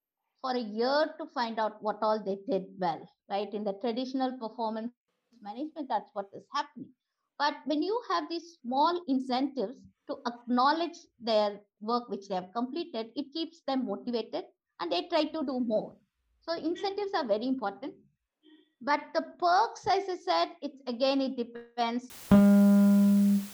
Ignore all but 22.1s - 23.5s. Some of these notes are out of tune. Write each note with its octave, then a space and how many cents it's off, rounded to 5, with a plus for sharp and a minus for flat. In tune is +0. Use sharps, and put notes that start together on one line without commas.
G3 +45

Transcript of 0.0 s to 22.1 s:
for a year to find out what all they did well right? In the traditional performance management that's what is happening but when you have these small incentives to acknowledge their work which they have completed, it keeps them motivated and they try to do more. So incentives are very important. But the perks, as I said, it's again it depends.